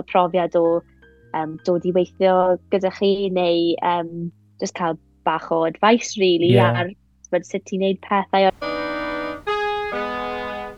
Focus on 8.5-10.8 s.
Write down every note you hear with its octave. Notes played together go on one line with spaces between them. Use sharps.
E3 B3 D4 D#4
G#4
G#3 B3